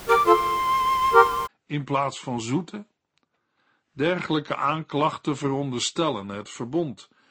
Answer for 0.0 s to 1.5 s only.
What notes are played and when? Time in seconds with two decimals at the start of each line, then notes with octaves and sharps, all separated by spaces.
0.09 G4 A#4 D6
0.26 F4 A4 C6
1.14 G4 A#4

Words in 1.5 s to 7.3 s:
in plaats van zoete? Dergelijke aanklachten veronderstellen het verbond,